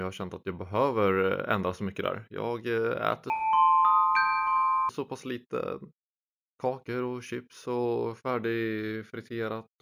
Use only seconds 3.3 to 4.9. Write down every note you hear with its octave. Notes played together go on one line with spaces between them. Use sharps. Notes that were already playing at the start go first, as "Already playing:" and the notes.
Already playing: A5 D7
C6
D#6
G6 D7
C6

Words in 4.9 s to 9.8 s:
så pass lite kakor och chips och färdigfriterat